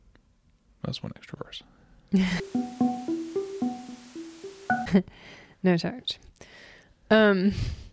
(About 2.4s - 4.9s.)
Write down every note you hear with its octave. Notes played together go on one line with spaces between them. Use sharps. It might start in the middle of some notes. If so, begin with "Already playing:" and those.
Already playing: G4
B3
B3
E4
G4
B3
B3
E4
G4
A#3 F#5 F#6